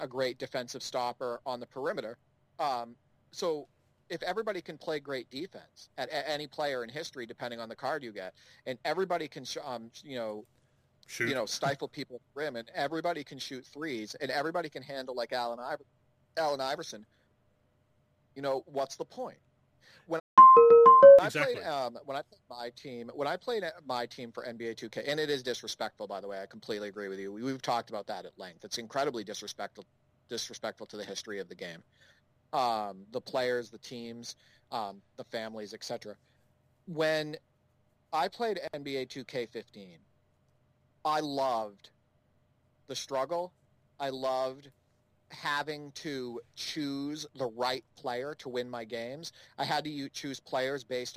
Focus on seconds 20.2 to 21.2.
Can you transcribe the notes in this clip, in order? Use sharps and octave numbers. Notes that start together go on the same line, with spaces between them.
C6
A#4
A#4
C6
C#5